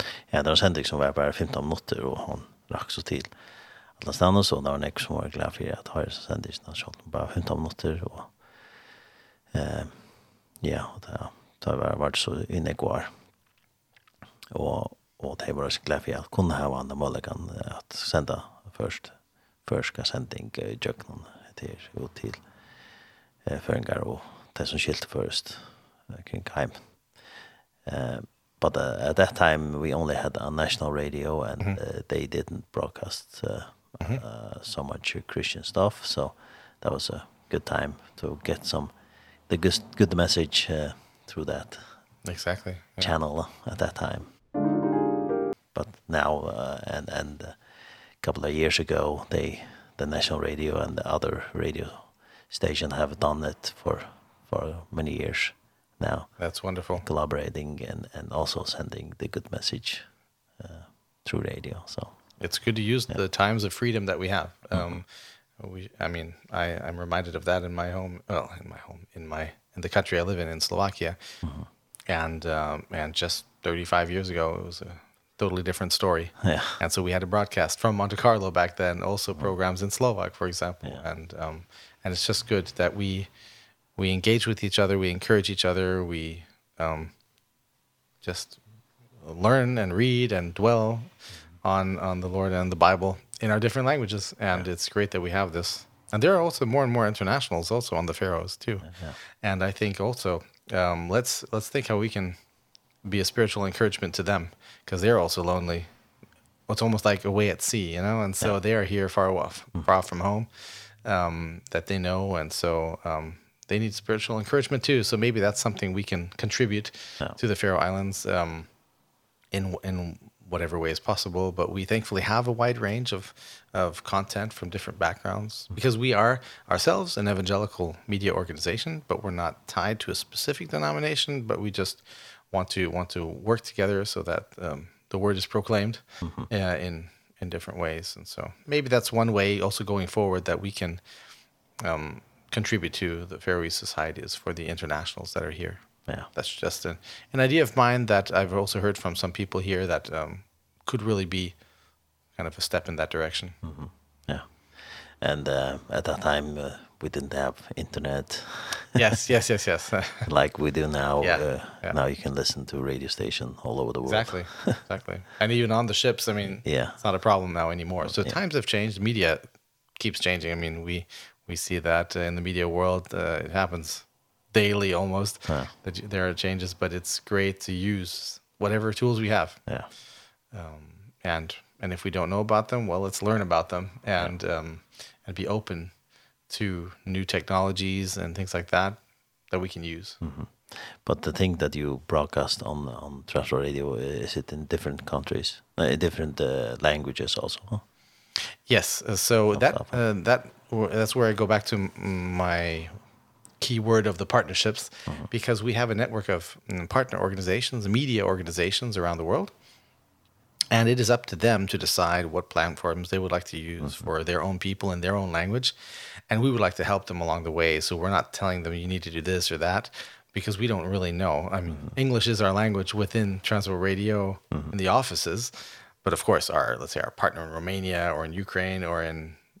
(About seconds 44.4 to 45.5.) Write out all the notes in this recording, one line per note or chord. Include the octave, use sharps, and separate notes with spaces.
D3 F3 G#3 D4 F4
D#4
D4 F4
D#4 G4
F4 G#4
G4 A#4